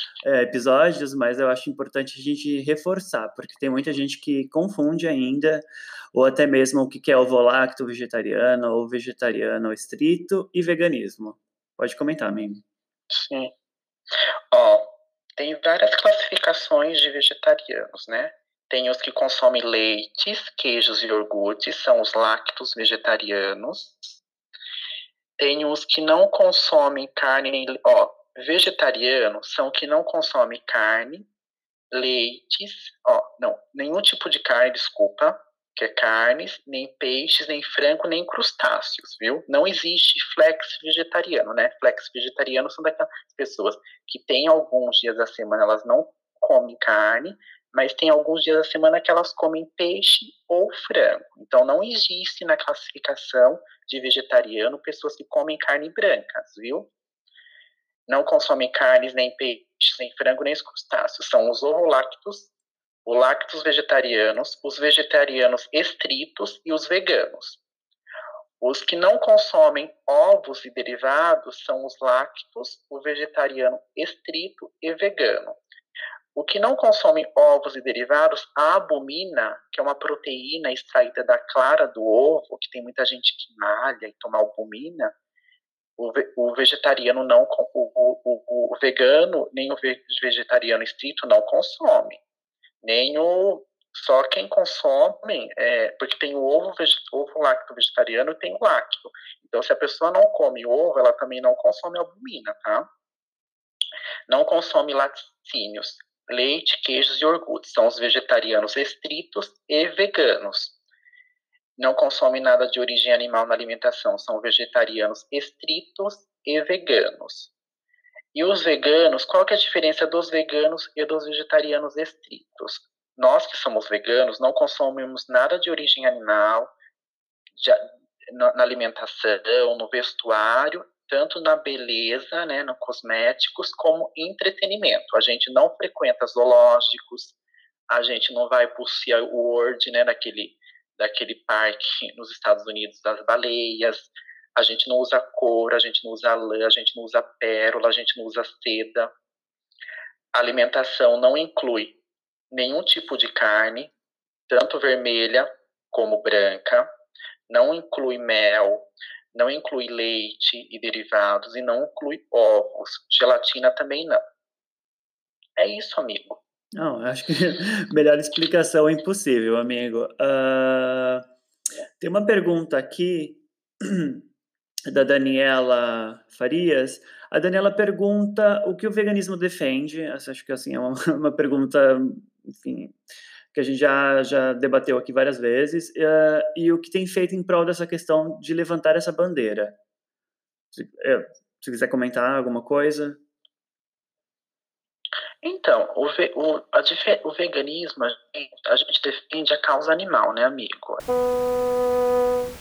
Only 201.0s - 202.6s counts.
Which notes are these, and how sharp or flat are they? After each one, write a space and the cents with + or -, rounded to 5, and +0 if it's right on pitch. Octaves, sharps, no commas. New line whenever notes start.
B3 +5